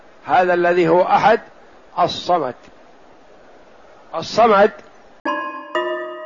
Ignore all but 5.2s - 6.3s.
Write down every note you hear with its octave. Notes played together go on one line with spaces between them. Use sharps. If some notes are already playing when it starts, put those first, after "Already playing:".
D#4 D5 A5 B5 C6
F4 D#5 B5 D#6